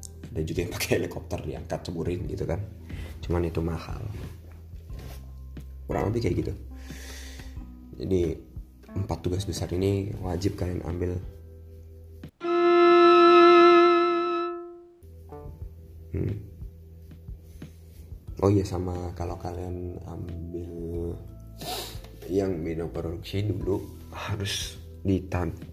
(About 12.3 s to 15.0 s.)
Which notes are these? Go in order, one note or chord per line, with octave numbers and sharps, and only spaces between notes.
F4 E6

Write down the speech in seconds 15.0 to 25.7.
Hmm. oh iya sama kalau kalian ambil yang bidang produksi dulu harus di tahun,